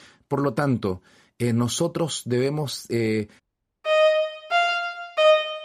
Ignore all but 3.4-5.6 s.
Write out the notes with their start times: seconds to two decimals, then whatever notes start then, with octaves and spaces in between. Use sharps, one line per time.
3.86 D#5
4.51 F5
5.17 D#5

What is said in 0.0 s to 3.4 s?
Por lo tanto, eh, nosotros debemos eh,